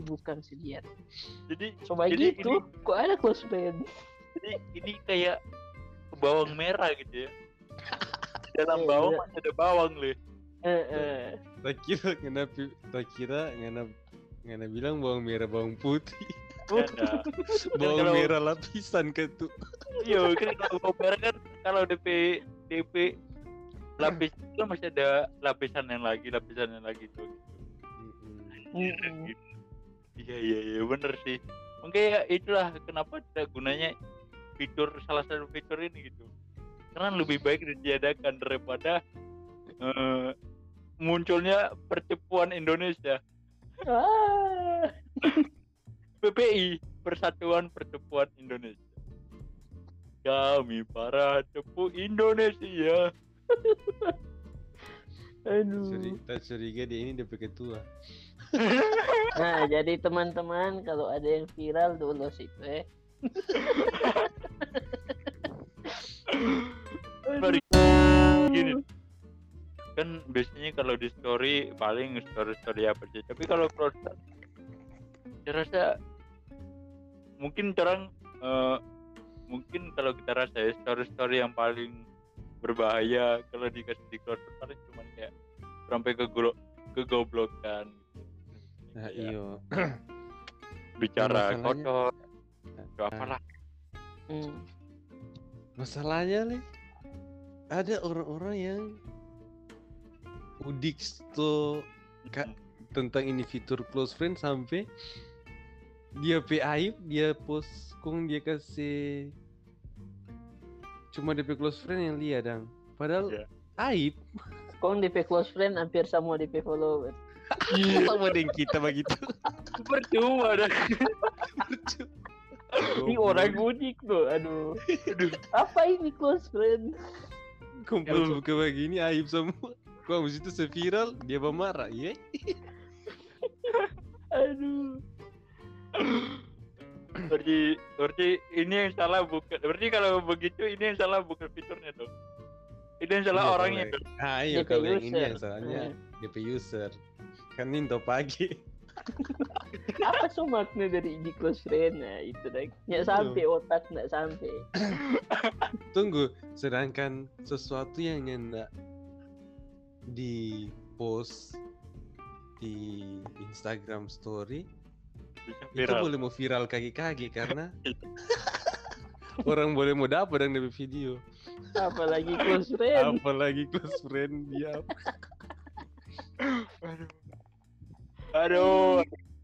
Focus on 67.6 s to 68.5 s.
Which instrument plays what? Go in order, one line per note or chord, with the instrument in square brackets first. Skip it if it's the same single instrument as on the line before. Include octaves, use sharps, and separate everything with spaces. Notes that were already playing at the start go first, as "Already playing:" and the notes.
[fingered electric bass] C#2 [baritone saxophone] F#3 [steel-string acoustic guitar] D4 [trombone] F#4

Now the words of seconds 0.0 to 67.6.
bukan sedian. jadi Coba Jadi gitu, kok ada close friend? jadi ini kayak bawang merah gitu ya dalam Iya, bawang iya. masih ada bawang loh Eh, eh. tak kira ngana pi- tak kira ngana ngana bilang bawang merah bawang putih ada bawang kalau- merah lapisan kan tuh iya kan kalau bawang merah kan kalau DP DP lapis itu masih ada lapisan yang lagi lapisan yang lagi tuh Mm-mm. Iya iya iya bener sih. Mungkin ya itulah kenapa tidak gunanya fitur salah satu fitur ini gitu. Karena lebih baik ditiadakan daripada eh, munculnya percepuan Indonesia. Ah. PPI Persatuan Percepuan Indonesia. Kami para cepu Indonesia. Aduh. Tak curiga dia ini DP ketua Nah, jadi teman-teman kalau ada yang viral dulu situ eh. Baru